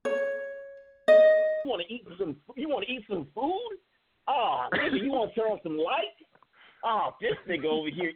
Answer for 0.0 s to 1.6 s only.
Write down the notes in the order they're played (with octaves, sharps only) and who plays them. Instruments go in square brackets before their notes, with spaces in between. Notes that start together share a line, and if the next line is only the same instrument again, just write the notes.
[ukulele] C#5
D#5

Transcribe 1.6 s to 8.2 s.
want to eat some? You want to eat some food? Oh, nigga, you want to turn on some lights? Oh, this nigga over here